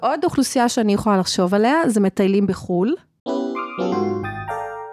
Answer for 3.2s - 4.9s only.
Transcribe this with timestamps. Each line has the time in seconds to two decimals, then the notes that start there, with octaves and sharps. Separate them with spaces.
3.26 B3 C#4 E4 G4 B4
3.55 C6 D6 D#6 F6
3.78 F#3 B3 C#4 F4 G4 A4
3.92 G#2 F4 F#4 C6
4.23 G#1 G5 D#6 A6
4.48 A4 D5 F5 G5 A#5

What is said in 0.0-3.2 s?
ועוד אוכלוסייה שאני יכולה לחשוב עליה, זה מטיילים בחו"ל,